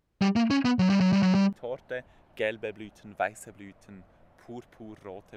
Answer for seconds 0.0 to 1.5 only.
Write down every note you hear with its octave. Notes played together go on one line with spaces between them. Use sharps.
G3
A#3
C#4
B3
F#3
G3
F#3
G3
F#3
G3